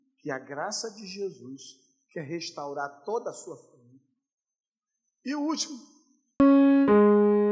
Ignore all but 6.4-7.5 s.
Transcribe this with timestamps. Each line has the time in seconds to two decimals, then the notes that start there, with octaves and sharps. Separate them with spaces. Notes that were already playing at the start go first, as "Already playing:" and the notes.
Already playing: C#4
6.88 G#3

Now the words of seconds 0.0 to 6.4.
que a graça de Jesus quer restaurar toda a sua família. E o último,